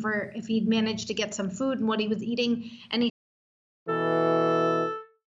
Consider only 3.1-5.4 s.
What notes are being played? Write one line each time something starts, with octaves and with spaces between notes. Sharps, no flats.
B2 E3 A4